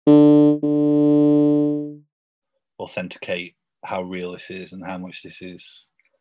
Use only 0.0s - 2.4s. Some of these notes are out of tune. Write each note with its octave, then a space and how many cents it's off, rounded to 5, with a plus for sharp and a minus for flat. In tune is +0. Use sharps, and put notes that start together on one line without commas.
D3 +15
D3 +10